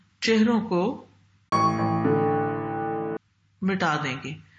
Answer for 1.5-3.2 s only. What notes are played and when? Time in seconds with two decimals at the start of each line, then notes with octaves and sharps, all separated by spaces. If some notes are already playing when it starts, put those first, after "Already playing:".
1.52 A1 C#6
1.79 A1
2.04 D3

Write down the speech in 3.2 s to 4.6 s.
مٹا دیں گے۔